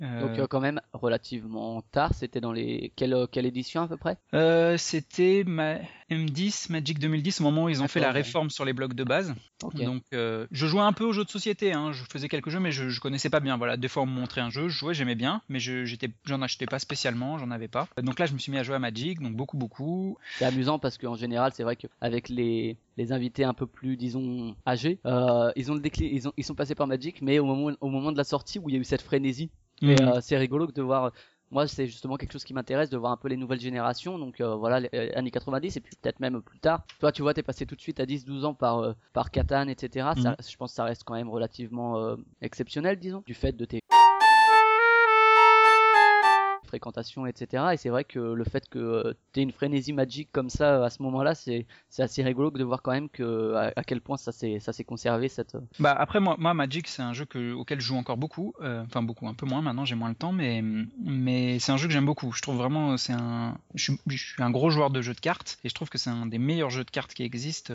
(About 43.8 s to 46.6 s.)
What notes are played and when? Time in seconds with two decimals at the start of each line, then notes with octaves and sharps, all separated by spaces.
43.91 G4 A#5
44.20 A5
44.48 A4
44.79 A#4
45.06 A4
45.35 A#5
45.64 A5
45.94 G#4 A5
46.23 G4 A5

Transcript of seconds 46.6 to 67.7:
fréquentations etc et c'est vrai que le fait que euh, t'aies une frénésie magique comme ça euh, à ce moment là c'est c'est assez rigolo de voir quand même que à, à quel point ça s'est ça s'est conservé cette Bah après moi, moi Magic c'est un jeu que, auquel je joue encore beaucoup, enfin beaucoup, un peu moins maintenant, j'ai moins le temps, mais mais c'est un jeu que j'aime beaucoup. Je trouve vraiment c'est un, je suis, je suis un gros joueur de jeux de cartes et je trouve que c'est un des meilleurs jeux de cartes qui existent.